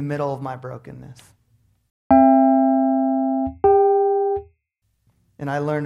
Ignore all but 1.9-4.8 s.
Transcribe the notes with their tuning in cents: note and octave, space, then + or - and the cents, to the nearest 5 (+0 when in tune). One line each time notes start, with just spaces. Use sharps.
C4 +20 E5 +30 G5 +30
G4 +40 G5 -5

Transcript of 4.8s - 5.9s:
And I learned